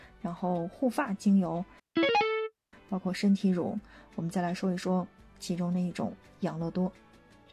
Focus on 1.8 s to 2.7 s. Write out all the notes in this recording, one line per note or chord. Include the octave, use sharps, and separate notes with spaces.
E4
C#5
A#4
G#5
A4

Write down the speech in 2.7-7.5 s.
包括身体乳，我们再来说一说其中的一种养乐多。